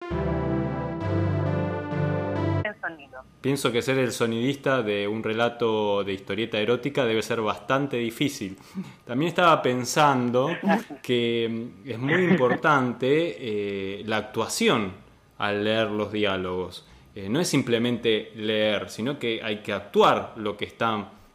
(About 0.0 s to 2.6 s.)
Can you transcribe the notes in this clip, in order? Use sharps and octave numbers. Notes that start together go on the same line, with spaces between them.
F4
D2 C3 E3 G3 E4
G2 D3 F3 E4
D4
G2 D3 F3 D4
E4